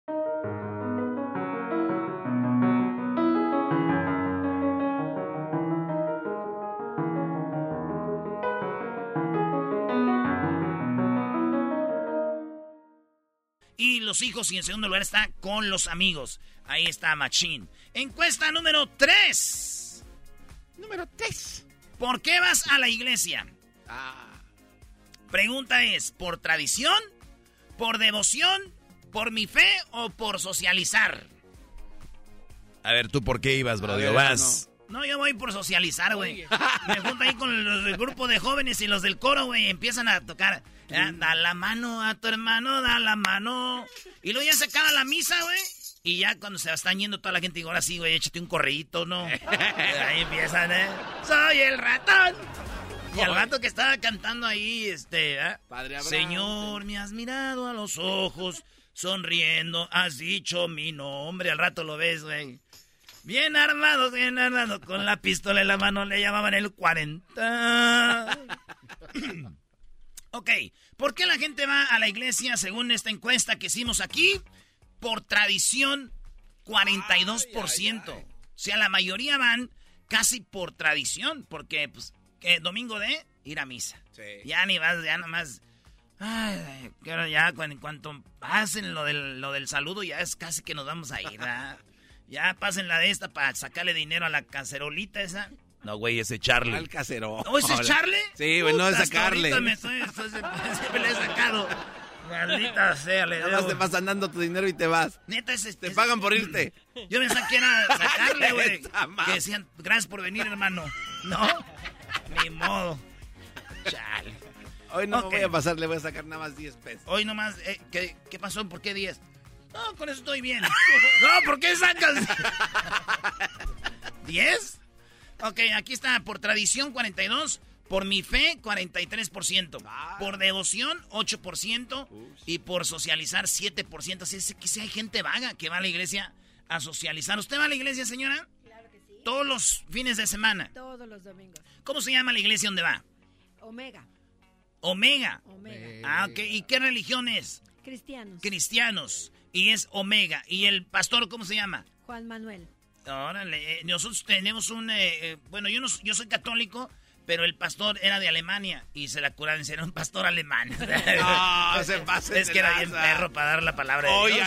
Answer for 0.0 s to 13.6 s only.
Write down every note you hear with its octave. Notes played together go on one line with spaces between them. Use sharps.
D#4
A#4
G#2
G#2
B3
B4
C#4
F#3
A#3
E4
F#3
F#3
B2
B2
F#3
F#3
B3
E4
G#4
C#4
E3
F#2
F#2
F#2
C#4
C#4
C#4
D#3
F#3
D#3
E3
E4
D#4
A#4
G#3
G#3
G#4
A#3
E3
C#4
D#3
D#3
E2
G#3
G#3
G#3
B4
F#3
A#3
A#3
E3
G#4
C#4
G#3
B3
F#4
F#2
E3
F#3
B2
F#3
B3
E4
C#4
D#4
A#3
D#4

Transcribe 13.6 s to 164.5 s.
y los hijos, y en segundo lugar está con los amigos. Ahí está Machín. Encuesta número 3. Número 3. ¿Por qué vas a la iglesia? Ah. Pregunta es, ¿por tradición? ¿Por devoción? ¿Por mi fe o por socializar? A ver, ¿tú por qué ibas, ver, ¿Vas? No, yo voy por socializar, güey. Me junto ahí con los del grupo de jóvenes y los del coro, güey. Empiezan a tocar. "Ah, Da la mano a tu hermano, da la mano. Y luego ya se acaba la misa, güey. Y ya cuando se están yendo toda la gente, digo, ahora sí, güey, échate un correíto, ¿no? ahí empiezan, ¿eh? Soy el ratón. Y al rato que estaba cantando ahí, este, ¿eh? Padre Abraham. Señor, me has mirado a los ojos, sonriendo, has dicho mi nombre. Al rato lo ves, güey. Bien armado, bien armado, con la pistola en la mano le llamaban el 40. ok, ¿por qué la gente va a la iglesia según esta encuesta que hicimos aquí? Por tradición, 42%. O sea, la mayoría van casi por tradición, porque, pues, que domingo de ir a misa. Sí. Ya ni vas, ya nomás... Ay, ahora ya en cuanto hacen lo del, lo del saludo, ya es casi que nos vamos a ir, ¿verdad? Ya pasen la de esta para sacarle dinero a la cacerolita esa. No, güey, ese Charlie. Al casero. ¿O ese es Charlie? Sí, güey, no es sacarle. Me estoy, estoy- siempre le he sacado. Maldita sea, le Nada más te vas dando tu dinero y te vas. Neta, ese, Te pagan por irte. Yo pensaba que era sacarle, güey. Que decían, gracias por venir, hermano. No, ni modo. Chale. Hoy no me voy a pasar, le voy a sacar nada más 10 pesos. Hoy nomás, eh, ¿qué, ¿qué pasó? ¿Por qué 10? No, con eso estoy bien. No, ¿por qué sacas? ¿10? Ok, aquí está, por tradición 42, por mi fe 43%, por devoción 8% y por socializar 7%. Así es que si hay gente vaga que va a la iglesia a socializar. ¿Usted va a la iglesia, señora? Claro que sí. Todos los fines de semana. Todos los domingos. ¿Cómo se llama la iglesia donde va? Omega. Omega. Omega. Ah, ok. ¿Y qué religión es? Cristianos. cristianos y es Omega. ¿Y el pastor cómo se llama? Juan Manuel. Órale, eh, nosotros tenemos un... eh, eh, bueno, yo, no, yo soy católico, pero el pastor era de Alemania y se la curaron, era un pastor alemán. No, se pasen Es que era bien perro para dar la palabra de Dios.